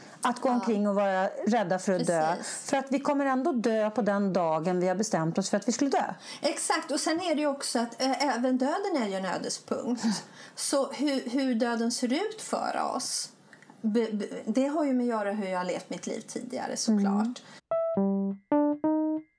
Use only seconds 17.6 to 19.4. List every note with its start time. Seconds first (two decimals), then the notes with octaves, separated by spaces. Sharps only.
17.71 E5
17.97 G3
18.52 D4
18.84 D#4